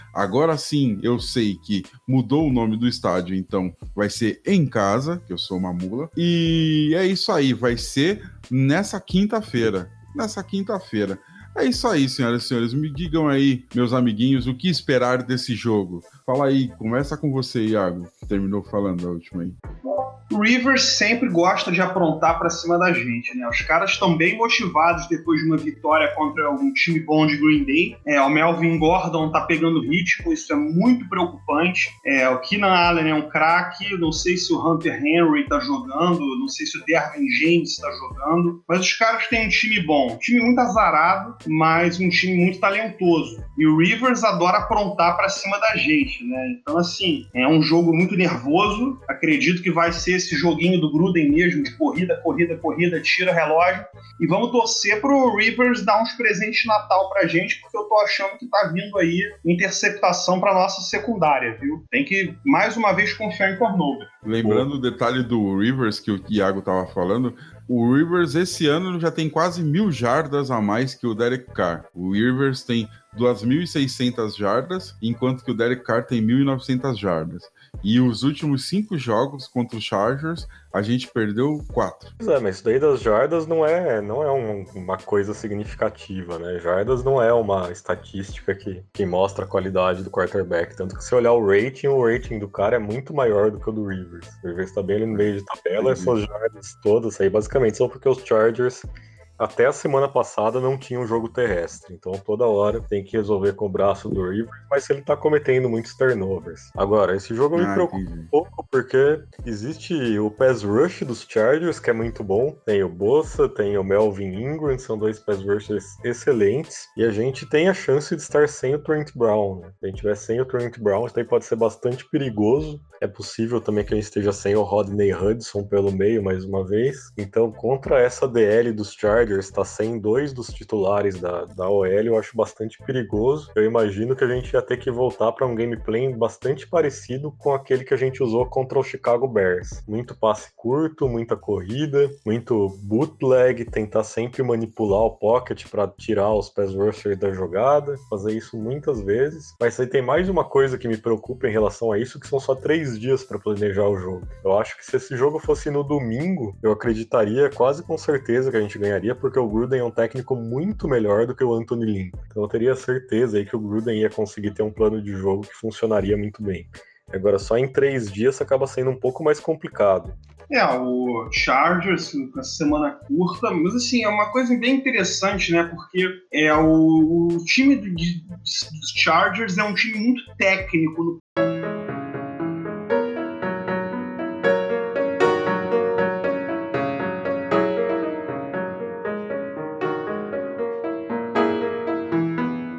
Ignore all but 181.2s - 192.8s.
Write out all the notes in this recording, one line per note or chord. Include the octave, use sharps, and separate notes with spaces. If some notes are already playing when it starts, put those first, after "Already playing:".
E3 C#5 E5
G#3
C#3
C#3
E3
G#3
B3 A#4 C#5
E4
F#3
F#3
B3
E4
F#3 A#4 C#5
A#3
C#4
D#3 F#4 A#4
F#3
A#3
F#3
C#4
E4
C#3
F#3
C#4
F#3 E4 G#4
A#3
E4
D#4
C#3
F#3
A#3
G#3
C#4
D#3
D#3 F#4
G#3
C#4
A#3
E4
A#2
A#2 E4 G#4
A#3
E4
E3
B3